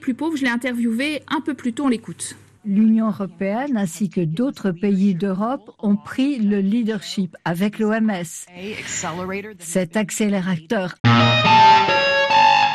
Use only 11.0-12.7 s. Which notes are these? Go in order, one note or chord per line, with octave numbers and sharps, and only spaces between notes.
A#2
D#5
G3 A5
C#5
G#5 A5